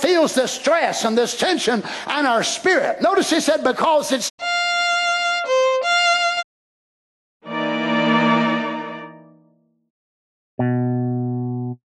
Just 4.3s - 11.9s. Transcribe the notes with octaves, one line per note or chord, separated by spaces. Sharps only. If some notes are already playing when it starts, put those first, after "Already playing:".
F5
C5
F5
E3 A#3 D#4 D5 A#5
B2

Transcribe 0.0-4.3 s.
feels this stress and this tension and our spirit. Notice he said, because it's